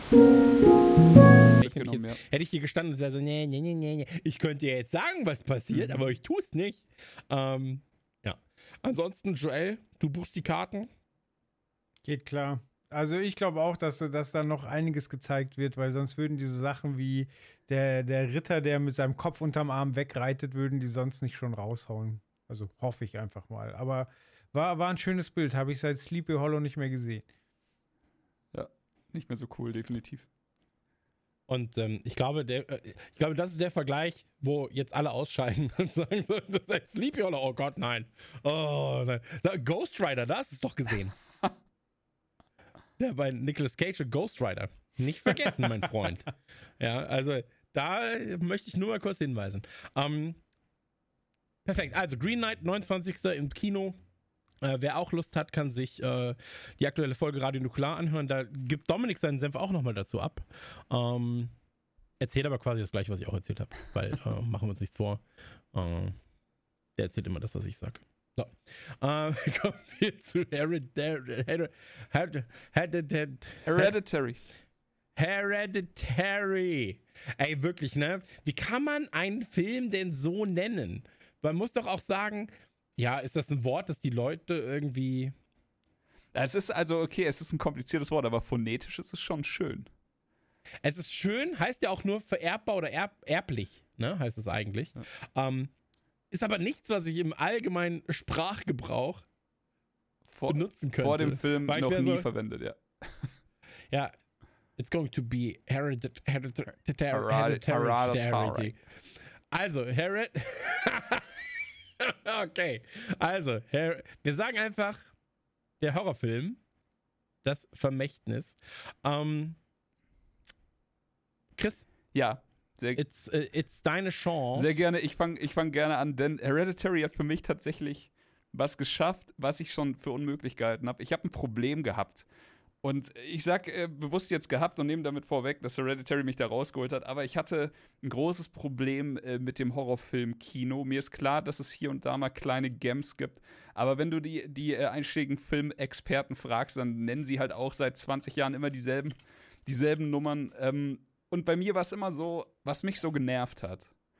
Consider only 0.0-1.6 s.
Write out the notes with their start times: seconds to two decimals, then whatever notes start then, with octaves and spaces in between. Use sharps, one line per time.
0.12 A#3 B3 C#4 A#4
0.62 F4 G#4
0.97 E3
1.15 A#2 A3 B3 C#5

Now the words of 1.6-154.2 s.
Ich jetzt, ja. Hätte ich hier gestanden und gesagt, so, nee, nee, nee, nee, ich könnte dir jetzt sagen, was passiert, mhm. aber ich tue es nicht. Ähm, ja. Ansonsten, Joel, du buchst die Karten. Geht klar. Also ich glaube auch, dass, dass da noch einiges gezeigt wird, weil sonst würden diese Sachen wie der, der Ritter, der mit seinem Kopf unterm Arm wegreitet, würden die sonst nicht schon raushauen. Also hoffe ich einfach mal. Aber war, war ein schönes Bild, habe ich seit Sleepy Hollow nicht mehr gesehen nicht mehr so cool, definitiv. Und ähm, ich glaube, der, äh, ich glaube, das ist der Vergleich, wo jetzt alle ausscheiden und sagen so, das ist ein Sleepy oder oh Gott, nein. Oh nein. Ghost Rider, da hast du es doch gesehen. der bei Nicolas Cage und Ghost Rider. Nicht vergessen, mein Freund. Ja, also da möchte ich nur mal kurz hinweisen. Ähm, perfekt. Also Green Knight, 29. im Kino. Äh, wer auch Lust hat, kann sich äh, die aktuelle Folge Radio Nukular anhören. Da gibt Dominik seinen Senf auch nochmal dazu ab. Ähm, erzählt aber quasi das gleiche, was ich auch erzählt habe, weil äh, machen wir uns nichts vor. Äh, der erzählt immer das, was ich sage. So. Äh, kommen wir zu. Hereditary. Hereditary. Ey, wirklich, ne? Wie kann man einen Film denn so nennen? Man muss doch auch sagen, ja, ist das ein Wort, das die Leute irgendwie. Es ist also, okay, es ist ein kompliziertes Wort, aber phonetisch ist es schon schön. Es ist schön, heißt ja auch nur vererbbar oder erb erblich, ne? Heißt es eigentlich. Ja. Ähm, ist aber nichts, was ich im allgemeinen Sprachgebrauch vor, benutzen könnte. Vor dem Film noch nie so, verwendet, ja. Ja, it's going to be hereditary. hereditary. Also, Hered. okay. Also, Her wir sagen einfach, der Horrorfilm, das Vermächtnis. Ähm, Chris? Ja. Sehr, it's, uh, it's deine Chance. Sehr gerne. Ich fange ich fang gerne an, denn Hereditary hat für mich tatsächlich was geschafft, was ich schon für unmöglich gehalten habe. Ich habe ein Problem gehabt. Und ich sag äh, bewusst jetzt gehabt und nehme damit vorweg, dass Hereditary mich da rausgeholt hat, aber ich hatte ein großes Problem äh, mit dem Horrorfilm-Kino. Mir ist klar, dass es hier und da mal kleine Gems gibt, aber wenn du die, die äh, einschlägigen Filmexperten fragst, dann nennen sie halt auch seit 20 Jahren immer dieselben, dieselben Nummern. Ähm, und bei mir war es immer so, was mich so genervt hat,